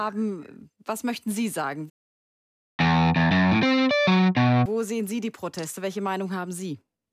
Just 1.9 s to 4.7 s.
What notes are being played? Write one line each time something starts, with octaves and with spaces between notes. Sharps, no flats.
E2
E2
F#2
A2
C4
D5
F#3
B2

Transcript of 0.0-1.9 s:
haben, was möchten Sie sagen?